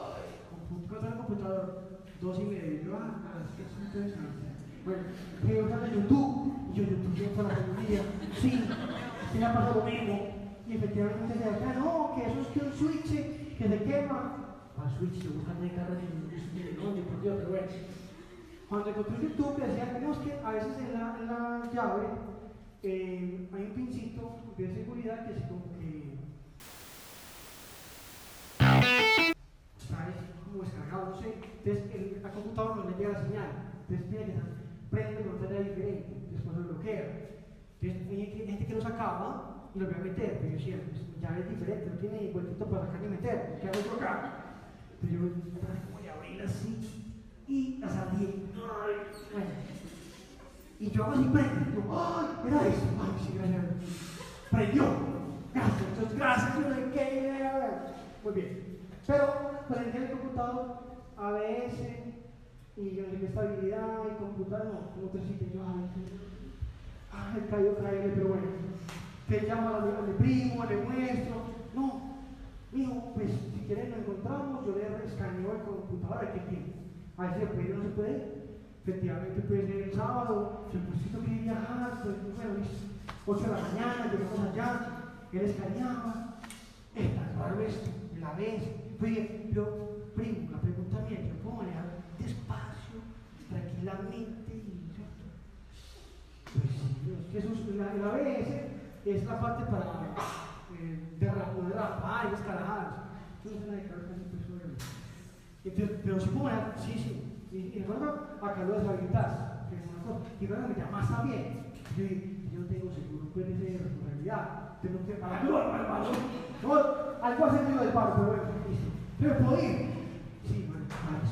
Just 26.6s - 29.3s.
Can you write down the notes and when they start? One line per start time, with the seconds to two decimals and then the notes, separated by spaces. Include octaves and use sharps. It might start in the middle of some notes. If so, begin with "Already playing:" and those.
28.61 C2
28.82 B3
28.99 A4
29.19 E4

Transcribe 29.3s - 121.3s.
está como descargado, no sé. Entonces el, al computador no le llega la señal. Entonces tiene prende con otra diferente, después lo bloquea. Entonces hay gente que lo sacaba y lo voy a meter, pero yo decía, pues, ya es diferente, no tiene vueltito para sacar ni meter, ¿qué hago yo acá? Entonces yo voy a abrir así y la salí. Bueno, y yo hago así, prende. Yo, ¡ay! Eso. ¡Ay, sí, gracias! Prendió. Gracias, entonces, gracias, yo de qué. Muy bien. Pero prendí el computador ABS y yo no estabilidad y computador, no, como tres sitios. Yo, ay, ay, cayó, cayó, pero bueno. Te llamo a mi primo, le muestro. No, mijo, pues si quieren lo encontramos, yo le escaneo el computador, ¿qué tiene? A ver si o no se puede efectivamente puede ser el sábado, si el puestito quiere viajar, pues bueno, es 8 de la mañana, llegamos allá, él escaneaba, está raro esto, la vez, oye, yo, primo, la pregunta mía, yo puedo manejar despacio, tranquilamente, y pues sí, que eso es, la, la ABS es la parte para eh, derrapar yo no sé nada de pues Entonces, pero si puedo sí, sí, y, y recuerdo a Carlos Habilitas, que es una y luego me llama, está bien. Yo yo tengo seguro, puede ser responsabilidad, tengo que pagar paro. No, algo ha sentido del paro, pero bueno, listo. Pero puedo ir. Sí, bueno,